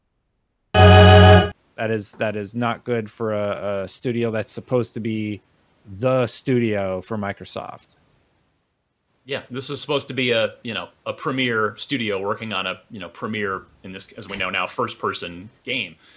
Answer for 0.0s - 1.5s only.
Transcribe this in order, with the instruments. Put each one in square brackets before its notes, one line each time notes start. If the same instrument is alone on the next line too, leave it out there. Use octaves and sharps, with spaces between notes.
[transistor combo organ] F#2 G#4 D#5 F#5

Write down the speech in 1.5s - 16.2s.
That is that is not good for a, a studio that's supposed to be the studio for Microsoft. Yeah, this is supposed to be a you know a premier studio working on a you know premier in this as we know now first person game.